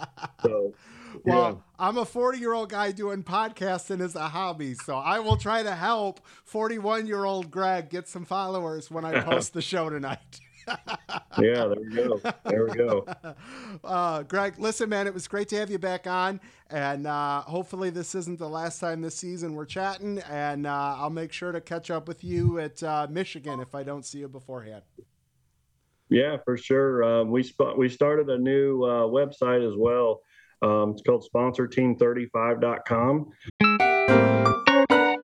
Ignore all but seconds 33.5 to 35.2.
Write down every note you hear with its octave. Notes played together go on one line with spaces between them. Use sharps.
G#3 E6
G4 E5 F#5
A2 G3 A#3 C4
D6
C#4 C5 C#5 A#5 C#6 F#6
D4 B4 F#5 A#5 F#6